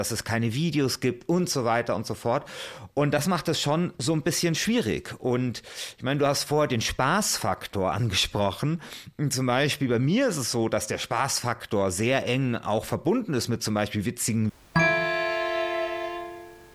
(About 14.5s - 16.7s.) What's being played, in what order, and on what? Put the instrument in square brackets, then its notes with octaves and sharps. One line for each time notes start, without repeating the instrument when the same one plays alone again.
[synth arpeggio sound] E3 [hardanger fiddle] F4 A4 [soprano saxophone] E5 [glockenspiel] G#6 D7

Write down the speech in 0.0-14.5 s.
dass es keine Videos gibt und so weiter und so fort. Und das macht es schon so ein bisschen schwierig. Und ich meine, du hast vorher den Spaßfaktor angesprochen. Und zum Beispiel bei mir ist es so, dass der Spaßfaktor sehr eng auch verbunden ist mit zum Beispiel witzigen